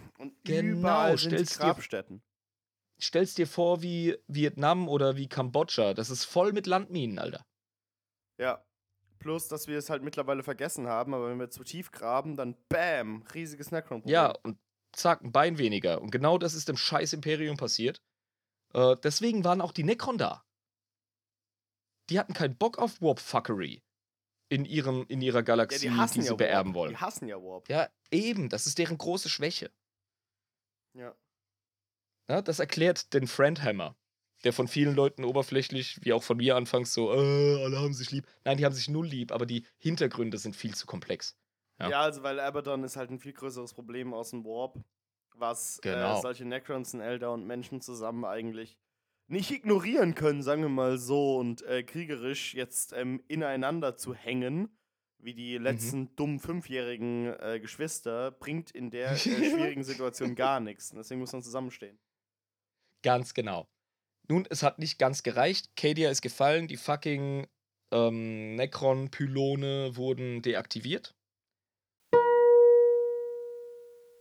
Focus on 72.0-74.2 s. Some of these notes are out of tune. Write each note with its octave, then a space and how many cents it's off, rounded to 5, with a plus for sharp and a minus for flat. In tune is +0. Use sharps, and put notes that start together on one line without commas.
A#4 +45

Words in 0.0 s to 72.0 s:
Und Genau, überall sind stell's dir- Grabstätten. Stell's dir vor wie Vietnam oder wie Kambodscha. Das ist voll mit Landminen, Alter. Ja. Plus, dass wir es halt mittlerweile vergessen haben, aber wenn wir zu tief graben, dann BAM, riesiges Necron-Problem. Ja, und zack, ein Bein weniger. Und genau das ist dem scheiß Imperium passiert. Äh, deswegen waren auch die Necron da. Die hatten keinen Bock auf Warp-Fuckery in, ihrem, in ihrer ja Galaxie, die hassen sie ja beerben Warp. wollen. Die hassen ja Warp. Ja, eben. Das ist deren große Schwäche. Ja. Ja, das erklärt den Friendhammer, der von vielen Leuten oberflächlich, wie auch von mir anfangs, so, äh, alle haben sich lieb. Nein, die haben sich null lieb, aber die Hintergründe sind viel zu komplex. Ja. Ja. also weil Abaddon ist halt ein viel größeres Problem aus dem Warp, was Genau. äh, solche Necrons und Elder und Menschen zusammen eigentlich nicht ignorieren können, sagen wir mal so, und äh, kriegerisch jetzt ähm, ineinander zu hängen, wie Mhm. die letzten dummen fünfjährigen äh, Geschwister, bringt in der äh, schwierigen Situation gar nichts. Und Deswegen muss man zusammenstehen. Ganz genau. Nun, es hat nicht ganz gereicht. Cadia ist gefallen, die fucking ähm, Necron-Pylone wurden deaktiviert.